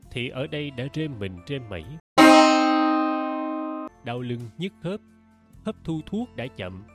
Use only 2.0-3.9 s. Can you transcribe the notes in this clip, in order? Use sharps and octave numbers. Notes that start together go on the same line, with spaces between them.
C4 D#4